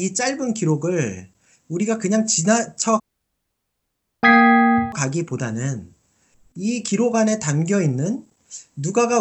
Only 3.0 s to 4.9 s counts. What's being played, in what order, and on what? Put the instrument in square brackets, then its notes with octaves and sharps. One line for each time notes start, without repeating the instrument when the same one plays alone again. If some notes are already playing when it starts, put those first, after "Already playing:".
[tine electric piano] A#3 G5 D#6 G#6 B6 C7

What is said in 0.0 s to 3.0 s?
이 짧은 기록을 우리가 그냥 지나쳐